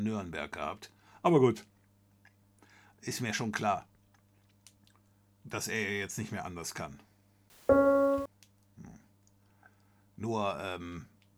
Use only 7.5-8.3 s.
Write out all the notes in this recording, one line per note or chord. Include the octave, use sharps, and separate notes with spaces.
C#4